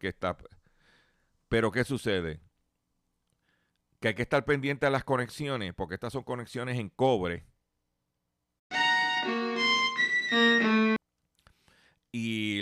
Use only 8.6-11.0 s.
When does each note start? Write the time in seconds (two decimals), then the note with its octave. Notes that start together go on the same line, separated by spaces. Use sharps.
8.71 F#5 A#5
9.24 A#3 F#4
9.58 C6
9.97 B6
10.30 A#3 A#6
10.61 A3